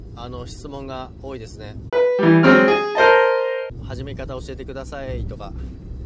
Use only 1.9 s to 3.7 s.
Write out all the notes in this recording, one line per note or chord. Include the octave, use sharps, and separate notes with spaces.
B4
E3 G3
F#3 G#3 C4 F6
G#4
A#4 C5 D#5 A5